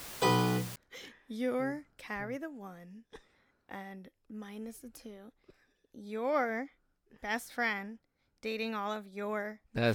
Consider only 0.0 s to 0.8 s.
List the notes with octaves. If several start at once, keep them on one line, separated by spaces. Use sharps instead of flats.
B1 B4